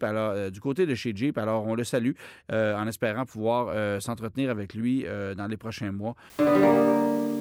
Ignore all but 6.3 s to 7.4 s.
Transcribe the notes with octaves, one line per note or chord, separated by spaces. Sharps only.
D3
B3
G3
A#3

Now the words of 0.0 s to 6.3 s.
Alors, du côté de chez Jeep, alors on le salue en espérant pouvoir s'entretenir avec lui dans les prochains mois